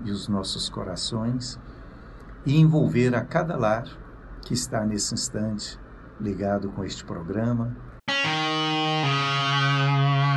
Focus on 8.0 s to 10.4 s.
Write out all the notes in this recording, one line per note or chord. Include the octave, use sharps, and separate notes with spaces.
C#4
D#3
C#3